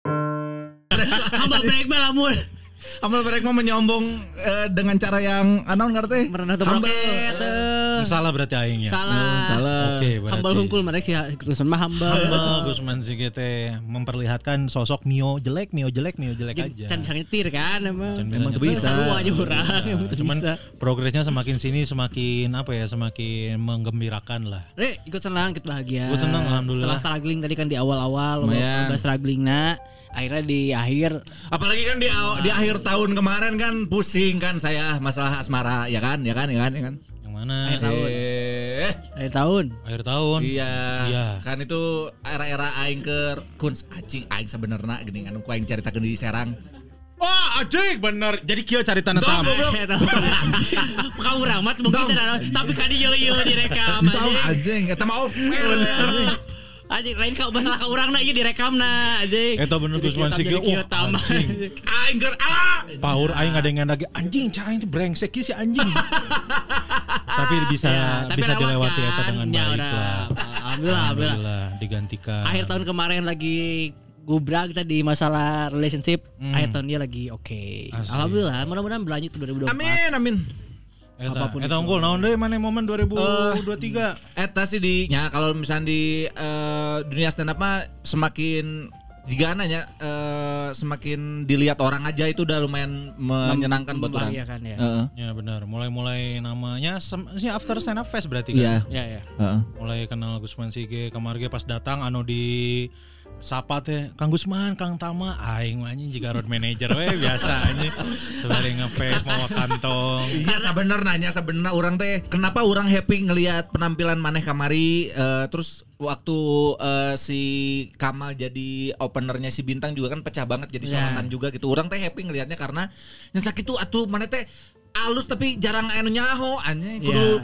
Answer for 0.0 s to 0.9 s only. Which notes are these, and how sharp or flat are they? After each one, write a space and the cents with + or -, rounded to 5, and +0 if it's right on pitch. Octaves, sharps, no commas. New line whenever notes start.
D3 +40